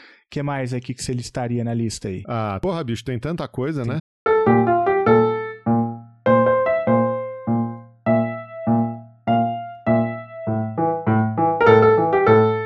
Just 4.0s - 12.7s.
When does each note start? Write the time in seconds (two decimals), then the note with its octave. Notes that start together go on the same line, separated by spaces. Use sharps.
4.26 A4
4.46 A#2 G4
4.67 F4
4.86 G4
5.06 A#2 A4
5.66 A#2
6.26 A#2 C5
6.46 C5
6.66 E5
6.87 A#2 C5
7.47 A#2
8.06 A#2 E5
8.67 A#2
9.27 A#2 F5
9.86 A#2 E5
10.47 A2
10.78 E3
11.07 A2
11.37 E3
11.61 A#4
11.66 A2 A4
11.82 A4
11.98 E3
12.13 G4
12.27 A2 A4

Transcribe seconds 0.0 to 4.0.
que mais aqui que você listaria na lista aí? Ah, porra, bicho, tem tanta coisa, tem né?